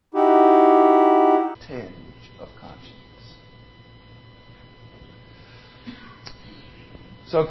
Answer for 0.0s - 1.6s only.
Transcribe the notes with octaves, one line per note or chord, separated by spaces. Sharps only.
D#4 E4 F#4 G4